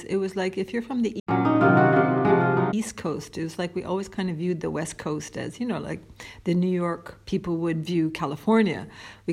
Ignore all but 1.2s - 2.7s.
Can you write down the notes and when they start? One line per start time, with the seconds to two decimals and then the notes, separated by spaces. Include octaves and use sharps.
1.28 A#2 F#3 C#4
1.45 D#4
1.61 C3 D#3 F#3 F4
1.77 F#4
1.92 C3 F#3 F4
2.25 C3 F3 G#3 F#4
2.41 F4
2.57 F#3 D#4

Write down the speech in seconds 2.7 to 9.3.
East Coast, it was like we always kind of viewed the West Coast as, you know, like the New York people would view California. We